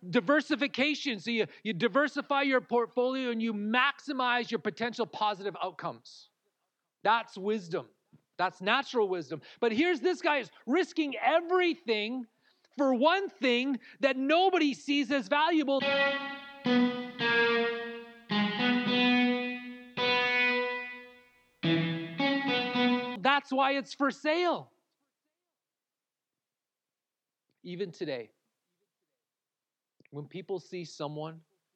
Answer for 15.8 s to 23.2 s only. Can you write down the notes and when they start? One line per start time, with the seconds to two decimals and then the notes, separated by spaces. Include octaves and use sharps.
15.82 C#4
16.66 B3
17.20 A#3
18.32 G#3
18.59 B3
18.88 B3
19.98 B3
21.64 E3
22.20 C#4
22.48 B3
22.75 B3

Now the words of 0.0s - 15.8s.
Diversification. So you, you diversify your portfolio and you maximize your potential positive outcomes. That's wisdom. That's natural wisdom. But here's this guy is risking everything for one thing that nobody sees as valuable.